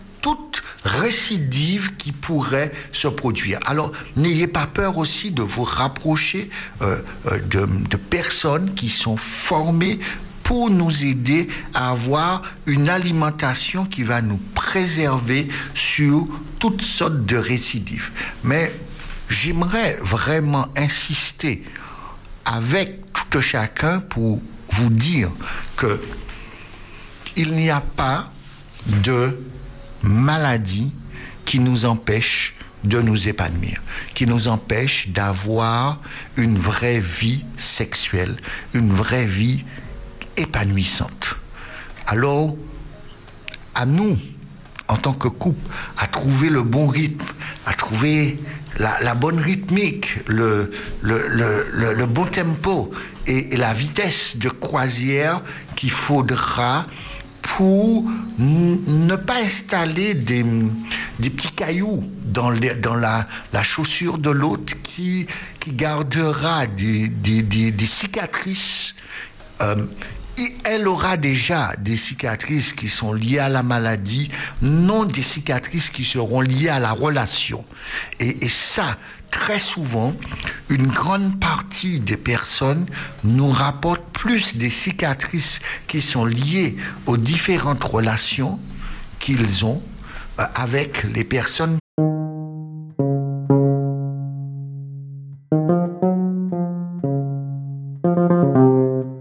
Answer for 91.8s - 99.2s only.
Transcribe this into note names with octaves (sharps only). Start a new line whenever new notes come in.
D#3
C#3
C#3
D#3
F3
F#3
F3
C#3
F3
F3
F3
C#3
C3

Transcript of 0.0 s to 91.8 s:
toute récidive qui pourrait se produire. Alors, n'ayez pas peur aussi de vous rapprocher euh, de, de personnes qui sont formées pour nous aider à avoir une alimentation qui va nous préserver sur toutes sortes de récidives. Mais j'aimerais vraiment insister avec tout chacun pour vous dire que il n'y a pas de maladie qui nous empêche de nous épanouir, qui nous empêche d'avoir une vraie vie sexuelle, une vraie vie épanouissante. Alors, à nous, en tant que couple, à trouver le bon rythme, à trouver la, bonne rythmique, le, le, le, le, bon tempo et, et la vitesse de croisière qu'il faudra pour ne pas installer des, petits cailloux dans, la, chaussure de l'autre qui, gardera des cicatrices. Euh, et elle aura déjà des cicatrices qui sont liées à la maladie, non des cicatrices qui seront liées à la relation. Et, et ça, très souvent, une grande partie des personnes nous rapportent plus des cicatrices qui sont liées aux différentes relations qu'ils ont euh, avec les personnes